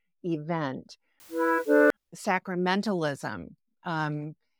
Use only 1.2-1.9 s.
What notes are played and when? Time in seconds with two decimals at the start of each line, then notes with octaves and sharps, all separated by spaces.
1.28 E4 B4
1.66 D4 A4 C5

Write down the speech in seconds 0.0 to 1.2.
event.